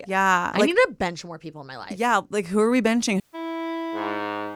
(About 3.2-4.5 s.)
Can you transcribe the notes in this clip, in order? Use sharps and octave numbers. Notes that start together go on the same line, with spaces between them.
E4
G#2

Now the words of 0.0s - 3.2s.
Yeah. I like- need to bench more people in my life. yeah, like who are we benching?